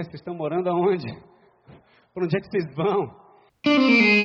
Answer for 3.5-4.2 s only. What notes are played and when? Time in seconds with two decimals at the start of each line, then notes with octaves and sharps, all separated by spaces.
3.66 D4
3.77 C4
3.88 A#3
4.00 G#3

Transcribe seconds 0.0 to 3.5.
Vocês estão morando aonde? Por onde é que vocês vão?